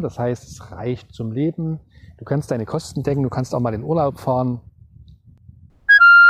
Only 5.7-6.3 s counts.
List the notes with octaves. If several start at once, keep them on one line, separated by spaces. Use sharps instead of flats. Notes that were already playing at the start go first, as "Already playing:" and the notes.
G#6
F6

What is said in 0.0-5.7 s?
Das heißt, es reicht zum Leben. Du kannst deine Kosten decken, du kannst auch mal in Urlaub fahren.